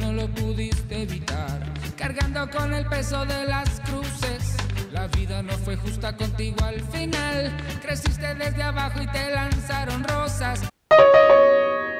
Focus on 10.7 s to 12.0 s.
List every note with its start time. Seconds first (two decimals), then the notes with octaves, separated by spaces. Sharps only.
10.91 D#5
10.98 C#5
11.14 D#5
11.30 C#5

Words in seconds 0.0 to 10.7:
no lo pudiste evitar. Cargando con el peso de las cruces. La vida no fue justa contigo al final. Creciste desde abajo y te lanzaron rosas.